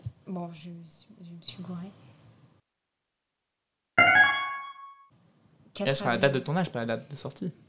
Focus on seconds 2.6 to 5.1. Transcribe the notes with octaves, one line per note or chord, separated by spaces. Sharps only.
F5
F#5
G#5
C#6